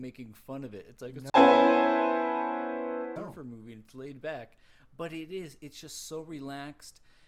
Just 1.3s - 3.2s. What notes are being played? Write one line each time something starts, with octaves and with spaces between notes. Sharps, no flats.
B3 C#4 E4 C5 G#5 A5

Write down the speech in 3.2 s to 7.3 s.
surfer movie and it's laid back. But it is it's just so relaxed